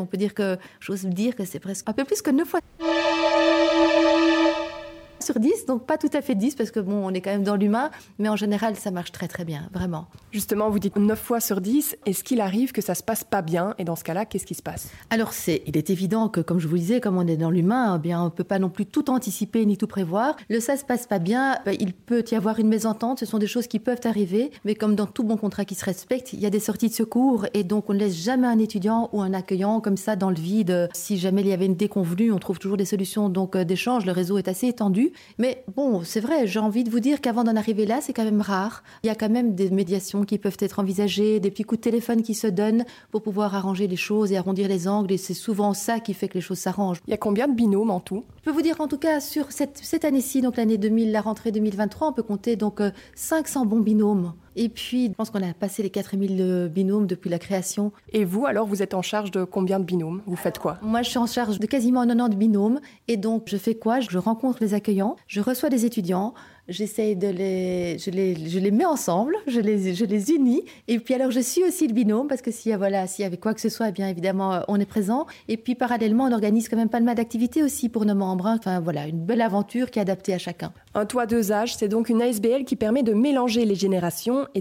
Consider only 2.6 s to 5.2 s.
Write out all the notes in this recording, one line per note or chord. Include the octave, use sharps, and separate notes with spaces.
E4 D5 D#5 A5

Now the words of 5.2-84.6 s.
sur 10 donc pas tout à fait 10 parce que bon on est quand même dans l'humain. Mais en général ça marche très très bien vraiment. Justement vous dites 9 fois sur 10 est-ce qu'il arrive que ça se passe pas bien? Et dans ce cas là qu'est-ce qui se passe? Alors c'est il est évident que comme je vous disais comme on est dans l'humain eh bien on peut pas non plus tout anticiper ni tout prévoir. Le ça se passe pas bien ben, il peut y avoir une mésentente. Ce sont des choses qui peuvent arriver. Mais comme dans tout bon contrat qui se respecte il y a des sorties de secours. Et donc on ne laisse jamais un étudiant ou un accueillant comme ça dans le vide. Si jamais il y avait une déconvenue, on trouve toujours des solutions donc euh, d'échange. Le réseau est assez étendu. Mais bon, c'est vrai, j'ai envie de vous dire qu'avant d'en arriver là, c'est quand même rare. Il y a quand même des médiations qui peuvent être envisagées, des petits coups de téléphone qui se donnent pour pouvoir arranger les choses et arrondir les angles. Et c'est souvent ça qui fait que les choses s'arrangent. Il y a combien de binômes en tout? Je peux vous dire en tout cas sur cette, cette année-ci, donc l'année 2000, la rentrée 2023, on peut compter donc 500 euh, bons binômes. Et puis, je pense qu'on a passé les 4000 euh, binômes depuis la création. Et vous, alors, vous êtes en charge de combien de binômes? Vous faites quoi? Moi, je suis en charge de quasiment 90 binômes. Et donc, je fais quoi? Je rencontre les accueillants, je reçois des étudiants, j'essaye de les je, les, je les mets ensemble, je les, je les unis. Et puis, alors, je suis aussi le binôme parce que s'il voilà, s'il y avait quoi que ce soit, eh bien évidemment, euh, on est présent. Et puis, parallèlement, on organise quand même pas mal d'activités aussi pour nos membres. Hein. Enfin, voilà, une belle aventure qui est adaptée à chacun. Un toit deux âges, c'est donc une ASBL qui permet de mélanger les générations et